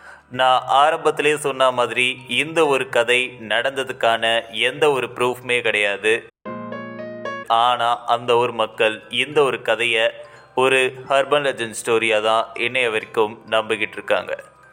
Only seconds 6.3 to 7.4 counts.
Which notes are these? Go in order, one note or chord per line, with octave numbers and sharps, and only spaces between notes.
A#2 F3 G#3 C5
C#5
D#5
C#5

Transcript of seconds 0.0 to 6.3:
நான் ஆரம்பத்திலே சொன்ன மாதிரி இந்த ஒரு கதை நடந்ததுக்கான எந்த ஒரு ப்ரூஃப்மே கிடையாது.